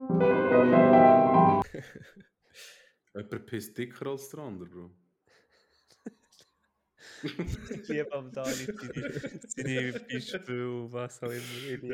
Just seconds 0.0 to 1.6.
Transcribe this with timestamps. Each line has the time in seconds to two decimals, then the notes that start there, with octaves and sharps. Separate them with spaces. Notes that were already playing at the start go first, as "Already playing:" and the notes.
Already playing: C4
0.10 G3
0.20 B4
0.31 D#4 C5
0.45 C5
0.51 B2 B4 D#5
0.72 G3 C5 E5
0.93 D#3 E5 G5
1.14 C3
1.27 C6
1.34 G2 G5 B5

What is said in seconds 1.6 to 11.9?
Jemand pisst dicker als der andere, Bro. Ich liebe am Dani seine, Beispiele, was auch immer.